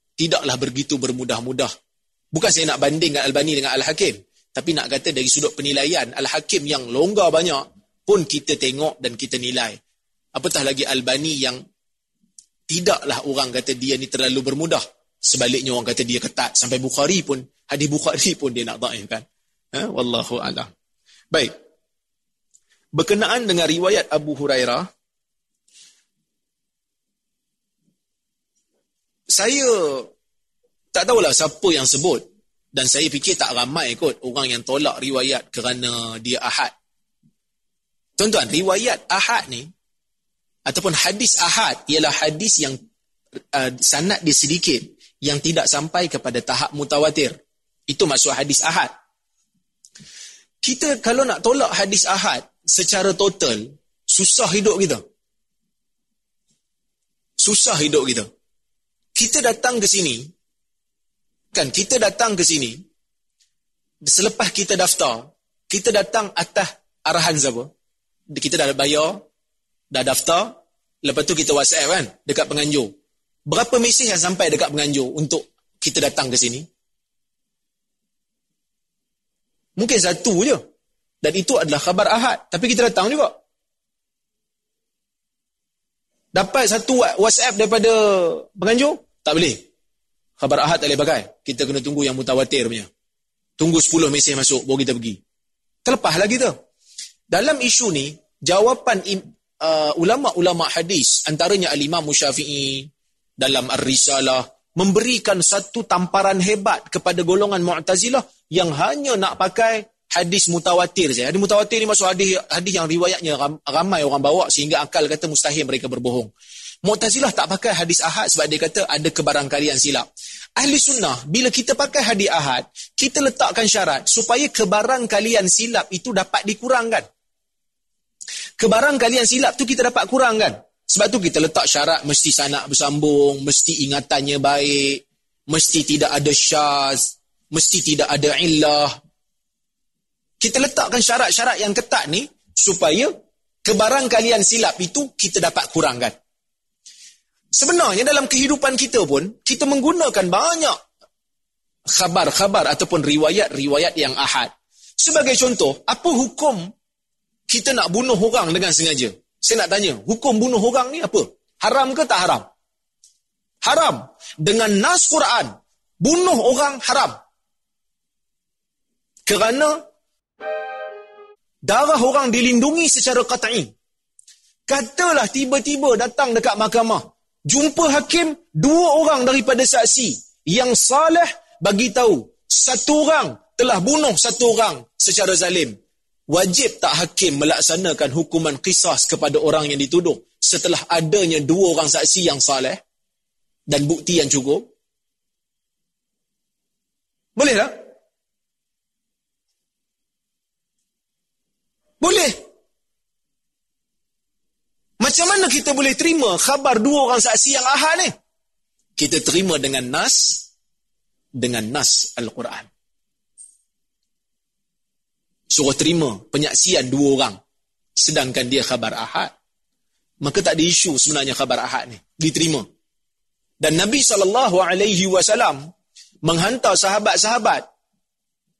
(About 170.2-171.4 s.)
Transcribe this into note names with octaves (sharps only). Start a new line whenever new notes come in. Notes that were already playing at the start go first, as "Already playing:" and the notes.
A4 C5 D#5 G5
G#4